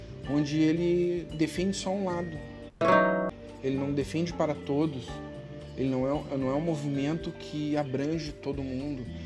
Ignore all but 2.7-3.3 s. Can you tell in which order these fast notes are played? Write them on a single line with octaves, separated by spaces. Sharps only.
E3 C#4 F#3 D#4